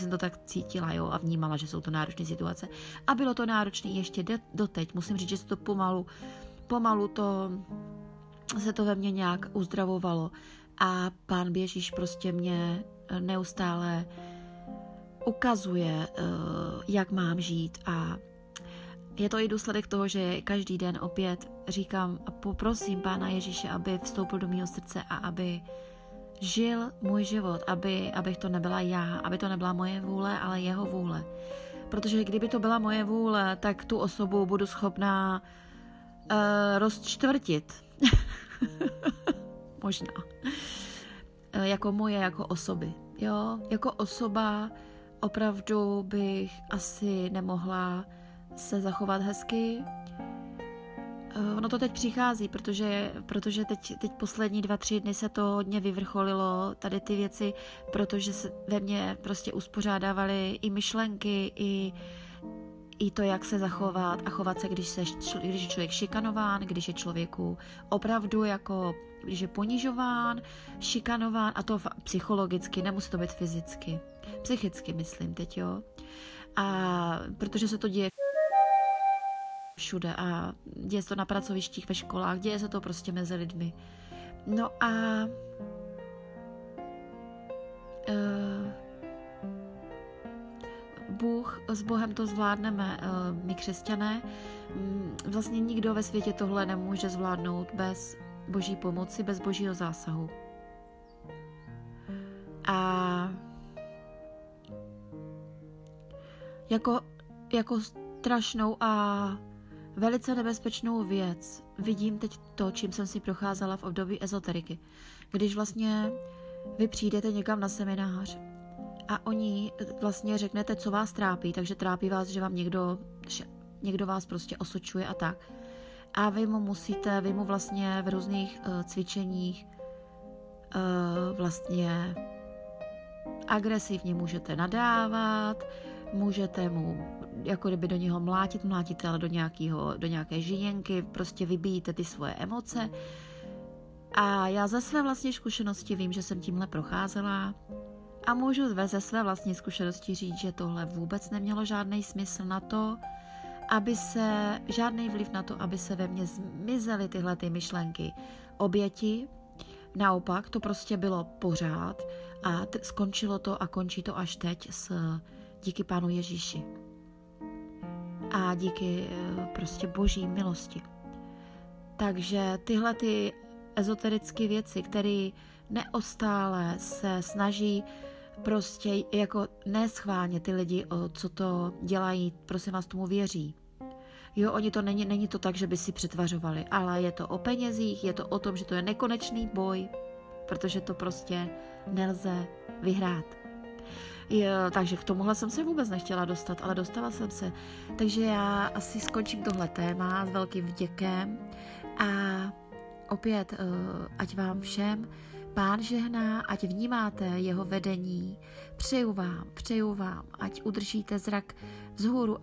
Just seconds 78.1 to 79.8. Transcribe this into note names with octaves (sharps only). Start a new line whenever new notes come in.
C#5
D#5
G5
G5